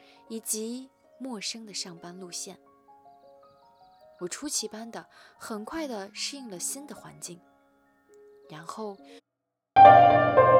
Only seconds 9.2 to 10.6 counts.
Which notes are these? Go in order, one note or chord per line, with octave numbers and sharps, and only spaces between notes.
G5
D5 F5
D5
C5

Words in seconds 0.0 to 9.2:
以及陌生的上班路线，我出奇般的很快的适应了新的环境，然后